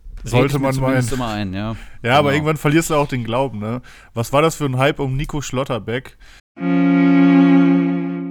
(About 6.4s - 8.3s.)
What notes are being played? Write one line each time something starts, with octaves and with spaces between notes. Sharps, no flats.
F3 C#4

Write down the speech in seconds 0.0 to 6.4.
sollte man meinen. Immer ein, ja. ja, genau. aber irgendwann verlierst du auch den Glauben, ne? Was war das für ein Hype um Nico Schlotterbeck?